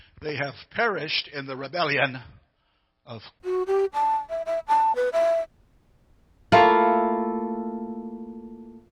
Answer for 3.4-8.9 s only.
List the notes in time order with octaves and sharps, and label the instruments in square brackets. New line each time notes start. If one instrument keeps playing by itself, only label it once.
[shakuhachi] F#4
G4
A5
E5
E5
A5
B4
E5
[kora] A3 A#3 E4 F4